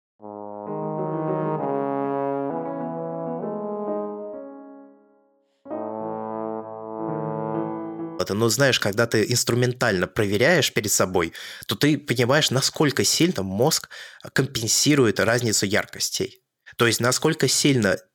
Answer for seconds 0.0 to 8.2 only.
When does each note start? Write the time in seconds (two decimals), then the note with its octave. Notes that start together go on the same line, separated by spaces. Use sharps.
0.22 G#2
0.67 D#3 G#3
0.82 G#3
0.98 F#3
1.13 E3
1.28 F#3
1.43 G#3
1.59 C#3 G#3
2.04 C#4
2.50 E3 B3
2.65 C#4
2.80 B3
2.96 C#4
3.11 C#4
3.26 B3
3.42 G#3 A3
3.87 D#4
4.33 C#4
5.65 C#4
5.71 A2 D#4
6.01 E3
6.62 A2
6.99 E3
7.08 D#3
7.54 E3
7.99 E3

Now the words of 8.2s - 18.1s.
это, но знаешь, когда ты инструментально проверяешь перед собой, то ты понимаешь, насколько сильно мозг компенсирует разницу яркостей. То есть, насколько сильно